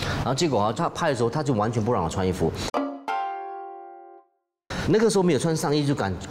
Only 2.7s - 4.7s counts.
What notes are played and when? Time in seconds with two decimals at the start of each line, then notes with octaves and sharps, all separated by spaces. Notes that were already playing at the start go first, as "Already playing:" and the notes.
2.74 C#4 F4 D5
3.08 F4 G4 A4 C#5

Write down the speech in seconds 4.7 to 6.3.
那个时候没有穿上衣就感